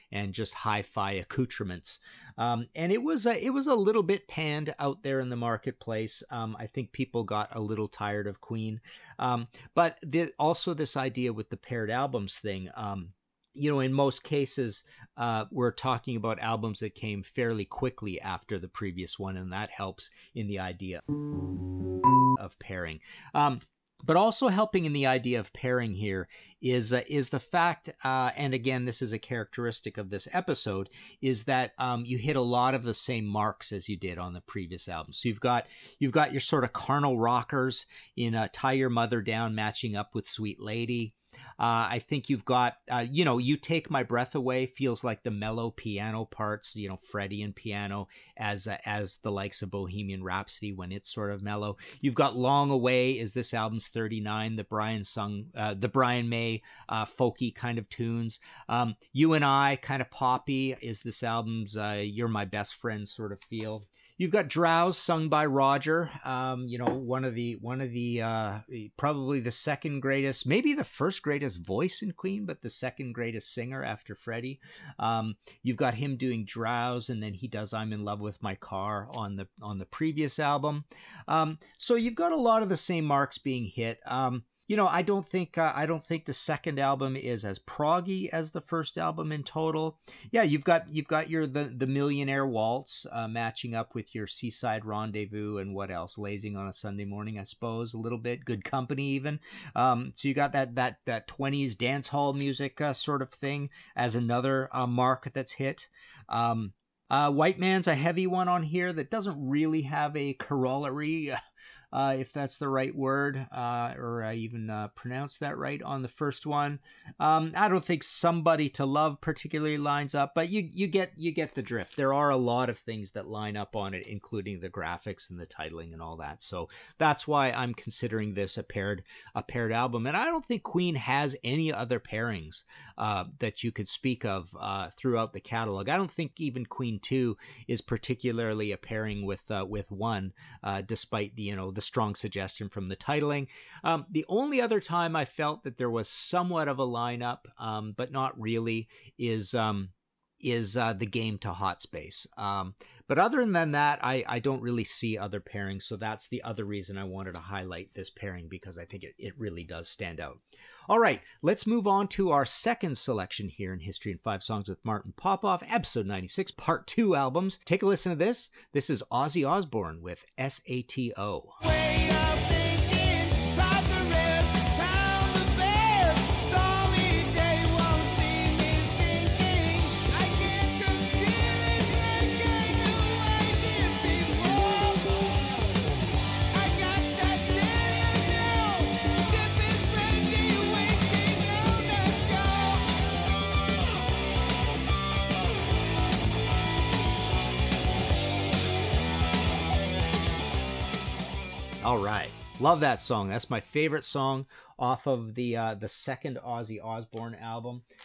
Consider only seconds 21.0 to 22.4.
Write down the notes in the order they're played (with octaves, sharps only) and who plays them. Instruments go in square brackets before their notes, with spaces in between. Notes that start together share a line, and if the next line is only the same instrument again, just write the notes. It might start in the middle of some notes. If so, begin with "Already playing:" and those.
[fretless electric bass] D3
F#2
F#2
F#3
[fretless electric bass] C3 [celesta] B5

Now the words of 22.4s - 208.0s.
of pairing. Um, but also helping in the idea of pairing here is uh, is the fact, uh, and again, this is a characteristic of this episode, is that um, you hit a lot of the same marks as you did on the previous album. So you've got you've got your sort of carnal rockers in uh, "Tie Your Mother Down" matching up with "Sweet Lady." Uh, I think you've got, uh, you know, you take my breath away feels like the mellow piano parts, you know, Freddie and piano as uh, as the likes of Bohemian Rhapsody when it's sort of mellow. You've got Long Away is this album's 39, the Brian sung, uh, the Brian May uh, folky kind of tunes. Um, you and I kind of poppy is this album's uh, You're My Best Friend sort of feel. You've got Drowse sung by Roger. Um, you know, one of the one of the uh, probably the second greatest, maybe the first greatest voice in Queen, but the second greatest singer after Freddie. Um, you've got him doing Drowse, and then he does I'm in Love with My Car on the on the previous album. Um, so you've got a lot of the same marks being hit. Um, you know, I don't think uh, I don't think the second album is as proggy as the first album in total. Yeah, you've got you've got your the the Millionaire Waltz uh, matching up with your Seaside Rendezvous and what else? Lazing on a Sunday morning, I suppose, a little bit. Good Company, even. Um, so you got that that that twenties dance hall music uh, sort of thing as another uh, mark that's hit. Um, uh, White Man's a heavy one on here that doesn't really have a corollary uh, if that's the right word, uh, or I even uh, pronounced that right on the first one. Um, I don't think somebody to love particularly lines up, but you you get you get the drift. There are a lot of things that line up on it, including the graphics and the titling and all that. So that's why I'm considering this a paired a paired album. And I don't think Queen has any other pairings uh, that you could speak of uh, throughout the catalog. I don't think even Queen Two is particularly a pairing with uh, with one, despite the you know the strong suggestion from the titling. Um, the only other time I felt that there was somewhat of a lineup, um, but not really, is um, is uh, the game to hot space. Um, but other than that, I, I don't really see other pairings. So that's the other reason I wanted to highlight this pairing because I think it, it really does stand out. All right, let's move on to our second selection here in History in Five Songs with Martin Popoff, episode 96, part two albums. Take a listen to this. This is Ozzy Osbourne with SATO. Love that song. That's my favorite song off of the uh, the second Ozzy Osbourne album.